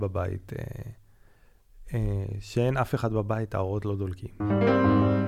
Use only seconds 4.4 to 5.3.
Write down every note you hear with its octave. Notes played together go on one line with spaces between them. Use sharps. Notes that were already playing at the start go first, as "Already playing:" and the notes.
Already playing: G#2
G3
A#3
G3 C4
G#2
G3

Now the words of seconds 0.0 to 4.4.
בבית, אה, אה, שאין אף אחד בבית, האורות לא דולקים,